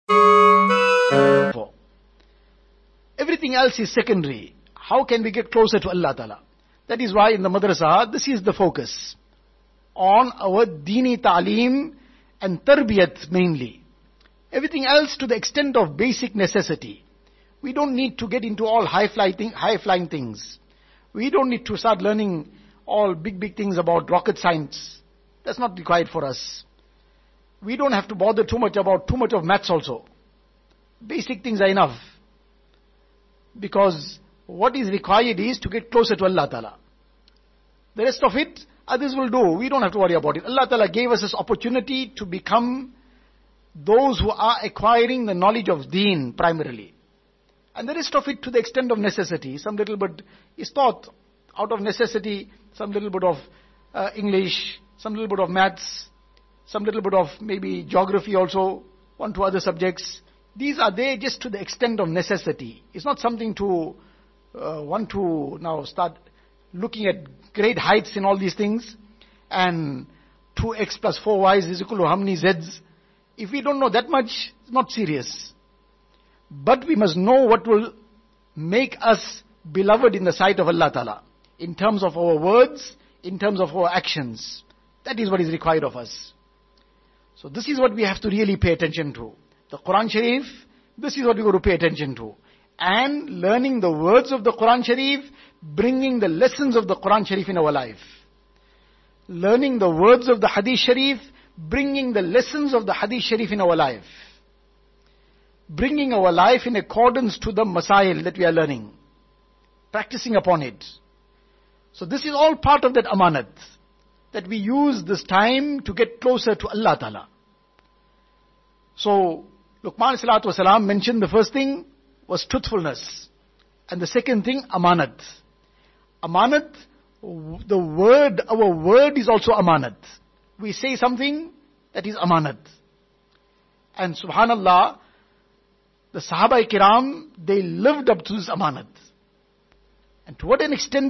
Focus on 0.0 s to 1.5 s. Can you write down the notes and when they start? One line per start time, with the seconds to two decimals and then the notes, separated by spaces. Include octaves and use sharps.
0.10 G3 G#4 C#6
0.69 B4 E6
1.11 C#3 G3 A3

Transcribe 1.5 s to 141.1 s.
for. Everything else is secondary. How can we get closer to Allah Ta'ala? That is why in the madrasa, this is the focus. On our dini ta'aleem and tarbiyat mainly. Everything else to the extent of basic necessity. We don't need to get into all high flying, high flying things. We don't need to start learning all big, big things about rocket science. That's not required for us. We don't have to bother too much about too much of maths also. Basic things are enough. Because what is required is to get closer to Allah Ta'ala. The rest of it, others will do. We don't have to worry about it. Allah Ta'ala gave us this opportunity to become those who are acquiring the knowledge of deen primarily. And the rest of it to the extent of necessity. Some little bit is taught out of necessity, some little bit of uh, English, some little bit of maths, some little bit of maybe geography also, one to other subjects. These are there just to the extent of necessity. It's not something to uh, want to now start looking at great heights in all these things and 2x plus 4y is equal to how many z's, if we don't know that much, it's not serious. But we must know what will make us beloved in the sight of Allah Ta'ala. In terms of our words, in terms of our actions. That is what is required of us. So this is what we have to really pay attention to. The Quran Sharif, this is what we got to pay attention to and learning the words of the Quran Sharif, bringing the lessons of the Quran Sharif in our life. Learning the words of the Hadith Sharif, bringing the lessons of the Hadith Sharif in our life. Bringing our life in accordance to the Masail that we are learning. Practicing upon it. So this is all part of that amanat. That we use this time to get closer to Allah Ta'ala. So, Luqman Salatu Wasalam mentioned the first thing, was truthfulness. And the second thing, amanat. Amanat the word, our word is also amanat. We say something that is amanat. And subhanallah, the Sahaba kiram, they lived up to this amanat. And to what an extent